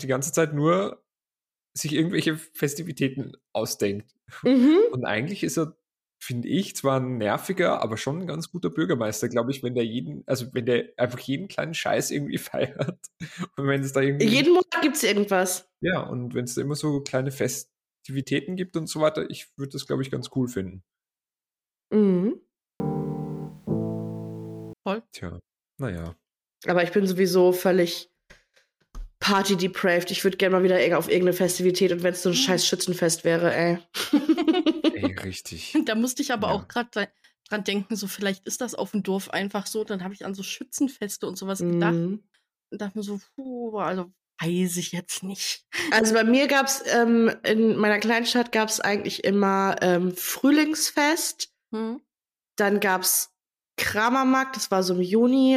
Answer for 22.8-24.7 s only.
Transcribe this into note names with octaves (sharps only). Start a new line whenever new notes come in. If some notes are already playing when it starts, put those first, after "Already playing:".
Already playing: D#2 D3 G3 A#3
A2 E3 A3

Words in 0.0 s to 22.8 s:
die ganze Zeit nur sich irgendwelche Festivitäten ausdenkt. mhm. Und eigentlich ist er, finde ich, zwar ein nerviger, aber schon ein ganz guter Bürgermeister, glaube ich, wenn der jeden, also wenn der einfach jeden kleinen Scheiß irgendwie feiert. Und wenn es da irgendwie. Jeden Monat gibt's irgendwas. ja, und wenn es da immer so kleine Festivitäten gibt und so weiter, ich würde das, glaube ich, ganz cool finden. Mhm.